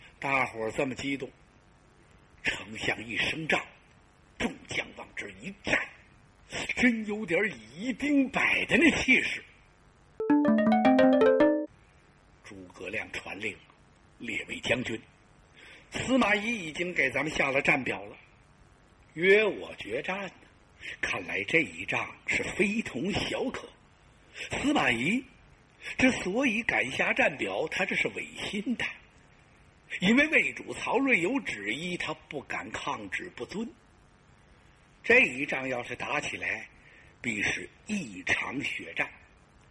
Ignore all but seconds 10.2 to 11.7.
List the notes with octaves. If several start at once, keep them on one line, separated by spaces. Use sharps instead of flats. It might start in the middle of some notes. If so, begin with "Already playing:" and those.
Already playing: A4
D4
A3 D5
D#5
A3
F#5
C4 D#5 G5
C5 D#5
C4
D5
A4 C5
D#4 D5